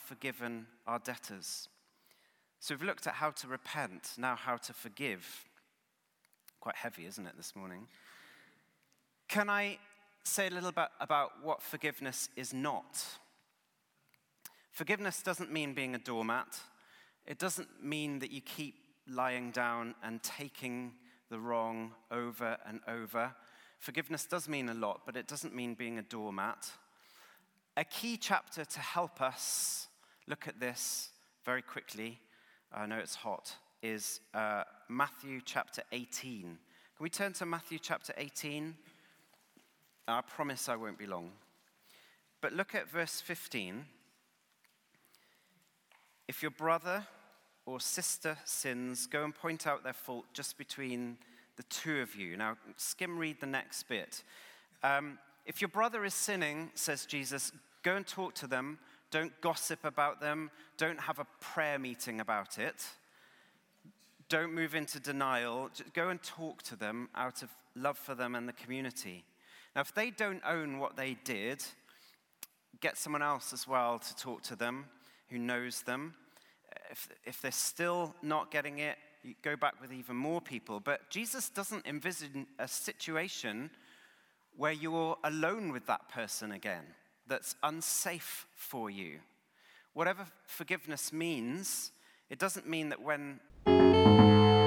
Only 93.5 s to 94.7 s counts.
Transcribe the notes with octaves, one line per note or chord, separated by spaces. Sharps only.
F#2 G#4
F#2
F#2 A4
G#2
G#2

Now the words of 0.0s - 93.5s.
forgiven our debtors. So we've looked at how to repent, now how to forgive. Quite heavy, isn't it, this morning? Can I say a little bit about what forgiveness is not? Forgiveness doesn't mean being a doormat. It doesn't mean that you keep lying down and taking the wrong over and over. Forgiveness does mean a lot, but it doesn't mean being a doormat. A key chapter to help us look at this very quickly, I know it's hot, is uh, Matthew chapter 18. Can we turn to Matthew chapter 18? I promise I won't be long. But look at verse 15. If your brother or sister sins, go and point out their fault just between the two of you. Now, skim read the next bit. Um, if your brother is sinning, says Jesus, go and talk to them. Don't gossip about them. Don't have a prayer meeting about it. Don't move into denial. Just go and talk to them out of love for them and the community. Now, if they don't own what they did, get someone else as well to talk to them who knows them. If, if they're still not getting it, you go back with even more people. But Jesus doesn't envisage a situation where you're alone with that person again, that's unsafe for you. Whatever forgiveness means, it doesn't mean that when